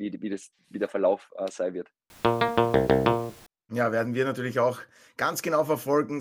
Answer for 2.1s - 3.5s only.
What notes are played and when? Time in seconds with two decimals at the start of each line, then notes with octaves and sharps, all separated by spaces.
2.25 A#2
2.41 A#3
2.58 A#2
2.74 C2
2.90 C2
3.06 A#2